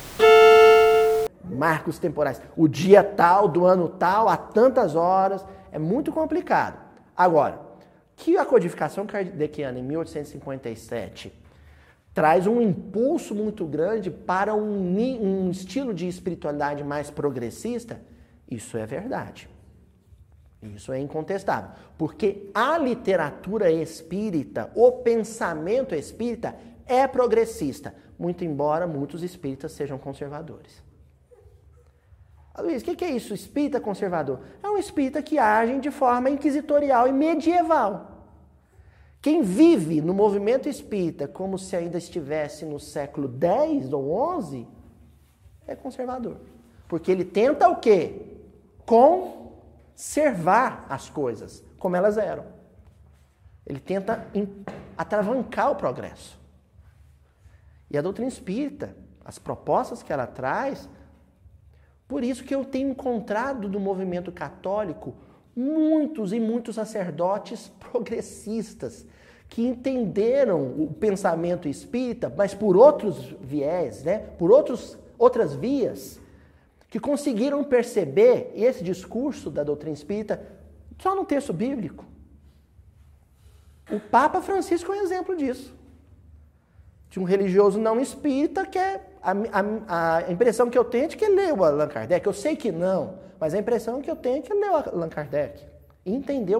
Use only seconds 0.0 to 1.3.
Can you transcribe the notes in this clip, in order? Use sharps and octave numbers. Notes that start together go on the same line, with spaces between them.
A4 F5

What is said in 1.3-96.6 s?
Marcos temporais. O dia tal, do ano tal, a tantas horas. É muito complicado. Agora, que a codificação kardeciana em 1857 traz um impulso muito grande para um, um estilo de espiritualidade mais progressista, isso é verdade. Isso é incontestável. Porque a literatura espírita, o pensamento espírita é progressista, muito embora muitos espíritas sejam conservadores. Luiz, o que é isso? Espírita conservador? É um espírita que age de forma inquisitorial e medieval. Quem vive no movimento espírita como se ainda estivesse no século X ou XI é conservador. Porque ele tenta o quê? Conservar as coisas como elas eram. Ele tenta atravancar o progresso. E a doutrina espírita, as propostas que ela traz, por isso que eu tenho encontrado no movimento católico muitos e muitos sacerdotes progressistas que entenderam o pensamento espírita, mas por outros viés, né? por outros, outras vias, que conseguiram perceber esse discurso da doutrina espírita só no texto bíblico. O Papa Francisco é um exemplo disso. De um religioso não espírita que é a, a, a, impressão que eu tenho é de que leu Allan Kardec. Eu sei que não, mas a impressão que eu tenho é que leu Allan Kardec. E entendeu